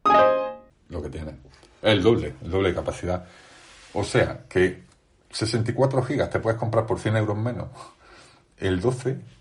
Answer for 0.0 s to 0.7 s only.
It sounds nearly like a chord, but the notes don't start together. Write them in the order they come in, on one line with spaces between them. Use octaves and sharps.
D#6 G#5 D#5 C5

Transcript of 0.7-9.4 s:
lo que tiene. Es el doble, el doble de capacidad. O sea, que 64 gigas te puedes comprar por 100 euros menos. El 12,